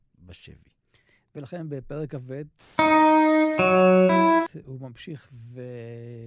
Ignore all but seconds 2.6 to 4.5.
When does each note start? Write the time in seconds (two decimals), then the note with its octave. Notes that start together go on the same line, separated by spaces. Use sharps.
2.79 D#4
3.59 F#3
4.09 E4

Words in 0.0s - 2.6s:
בשבי. ולכן בפרק כ"ב